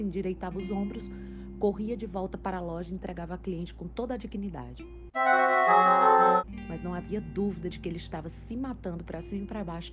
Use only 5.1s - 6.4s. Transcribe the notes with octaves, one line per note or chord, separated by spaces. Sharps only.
C4 E5
F#5
F#4
E5
F#4 E5
F#3 G#4
C4 G#4
C4 A4
F#3 A4